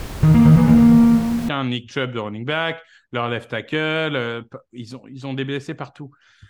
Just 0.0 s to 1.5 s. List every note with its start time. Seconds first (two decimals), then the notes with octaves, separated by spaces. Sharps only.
0.23 D#3
0.34 A#3
0.46 D#3
0.57 E3
0.68 A#3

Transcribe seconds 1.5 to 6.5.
Hein. Nick Chubb, de running back, leur left tackle, euh, ils, ont, ils ont des blessés partout.